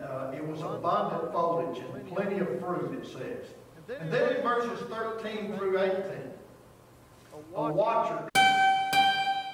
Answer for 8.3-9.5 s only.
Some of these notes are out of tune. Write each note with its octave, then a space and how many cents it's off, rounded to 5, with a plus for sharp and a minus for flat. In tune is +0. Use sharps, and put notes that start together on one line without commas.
G5 -25
G5 +0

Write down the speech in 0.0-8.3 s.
uh, it was abundant foliage and plenty of fruit, it says. And then in verses 13 through 18, a watcher